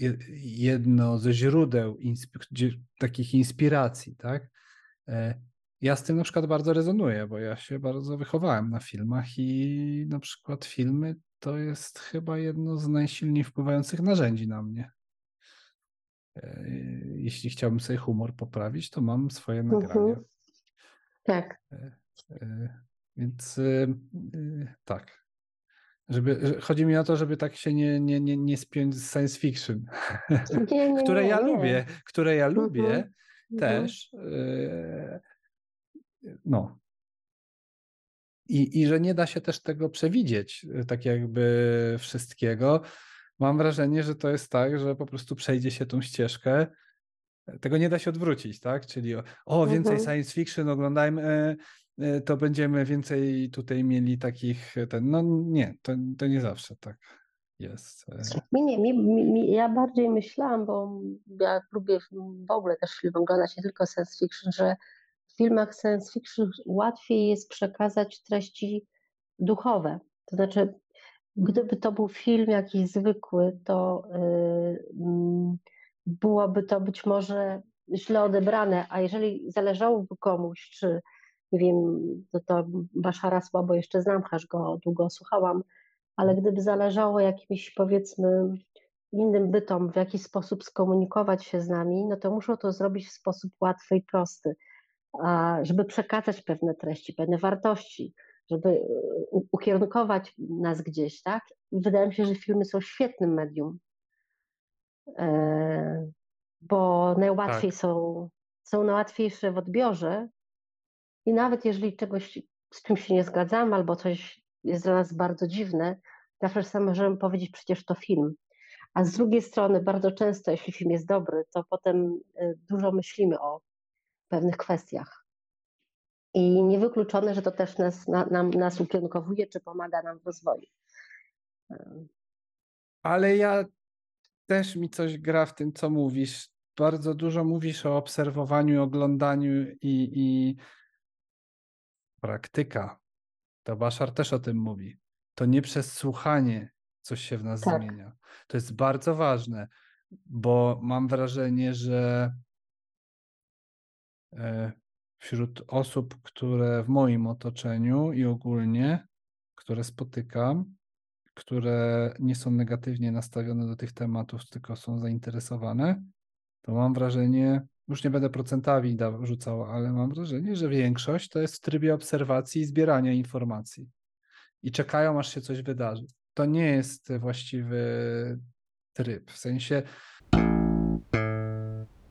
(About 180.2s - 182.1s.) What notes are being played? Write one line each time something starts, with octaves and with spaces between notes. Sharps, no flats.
A1 A2
A2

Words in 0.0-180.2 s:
jedno ze źródeł takich inspiracji, tak? E, ja z tym na przykład bardzo rezonuję, bo ja się bardzo wychowałem na filmach i na przykład filmy to jest chyba jedno z najsilniej wpływających narzędzi na mnie. E, jeśli chciałbym sobie humor poprawić, to mam swoje mhm. nagrania. Tak. E, więc tak. Żeby, chodzi mi o to, żeby tak się nie, nie, nie, nie spiąć z science fiction, nie, nie, które ja lubię, które ja mhm. lubię mhm. też. Yy, no. I, I że nie da się też tego przewidzieć, tak jakby wszystkiego. Mam wrażenie, że to jest tak, że po prostu przejdzie się tą ścieżkę. Tego nie da się odwrócić, tak? Czyli o, o więcej mhm. science fiction oglądajmy, E, to będziemy więcej tutaj mieli takich, ten, no nie, to, to nie zawsze tak jest. E. Nie, nie, mi, mi, ja bardziej myślałam, bo ja lubię w ogóle też film oglądać, nie tylko science fiction, że w filmach science fiction łatwiej jest przekazać treści duchowe. To znaczy, gdyby to był film jakiś zwykły, to yy, byłoby to być może źle odebrane, a jeżeli zależałoby komuś, czy nie wiem, to, to Baszara słabo jeszcze znam, chociaż go długo słuchałam, ale gdyby zależało jakimś powiedzmy innym bytom w jakiś sposób skomunikować się z nami, no to muszą to zrobić w sposób łatwy i prosty, żeby przekazać pewne treści, pewne wartości, żeby ukierunkować nas gdzieś, tak? Wydaje mi się, że filmy są świetnym medium, e, bo najłatwiej tak. są, są najłatwiejsze w odbiorze, i nawet jeżeli czegoś z czymś się nie zgadzamy albo coś jest dla nas bardzo dziwne, zawsze sam możemy powiedzieć, przecież to film. A z drugiej strony, bardzo często, jeśli film jest dobry, to potem y, dużo myślimy o pewnych kwestiach. I niewykluczone, że to też nas, na, nam, nas ukierunkowuje, czy pomaga nam w rozwoju. Ale ja też mi coś gra w tym, co mówisz. Bardzo dużo mówisz o obserwowaniu, oglądaniu i, i praktyka. To Baszar też o tym mówi. To nie przez słuchanie coś się w nas tak. zmienia. To jest bardzo ważne, bo mam wrażenie, że e, wśród osób, które w moim otoczeniu i ogólnie, które spotykam, które nie są negatywnie nastawione do tych tematów, tylko są zainteresowane, to mam wrażenie, już nie będę procentami rzucał, ale mam wrażenie, że większość to jest w trybie obserwacji i zbierania informacji. I czekają, aż się coś wydarzy. To nie jest właściwy tryb. W sensie